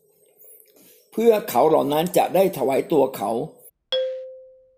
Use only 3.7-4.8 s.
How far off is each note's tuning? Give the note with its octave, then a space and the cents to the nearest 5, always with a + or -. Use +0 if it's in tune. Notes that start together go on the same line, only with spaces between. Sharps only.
C5 -15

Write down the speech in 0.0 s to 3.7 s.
เพื่อเขาเหล่านั้นจะได้ถวายตัวเขา